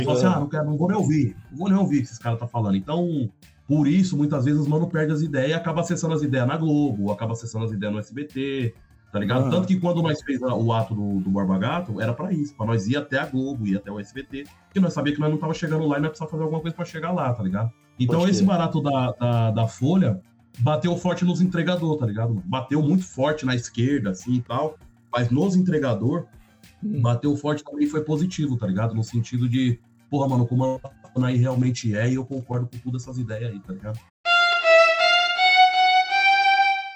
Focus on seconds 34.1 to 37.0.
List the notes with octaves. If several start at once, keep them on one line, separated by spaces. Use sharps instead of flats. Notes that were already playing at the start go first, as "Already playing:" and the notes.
F5
E5
F5
F#5
F#5
G5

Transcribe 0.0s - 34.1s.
Fala assim, ah, não, quero, não vou nem ouvir, não vou nem ouvir o que esses caras tá falando. Então, por isso, muitas vezes os mano perde as ideias e acaba acessando as ideias na Globo, acaba acessando as ideias no SBT, tá ligado? Ah. Tanto que quando nós fez o ato do, do Borba Gato, era pra isso, pra nós ir até a Globo, ir até o SBT, porque nós sabíamos que nós não tava chegando lá e nós precisava fazer alguma coisa pra chegar lá, tá ligado? Então Pode esse crer. barato da, da, da Folha bateu forte nos entregadores, tá ligado? Bateu muito forte na esquerda, assim e tal, mas nos entregador Hum. bateu forte também e foi positivo, tá ligado? No sentido de, porra, mano, como a aí realmente é, e eu concordo com todas essas ideias aí, tá ligado?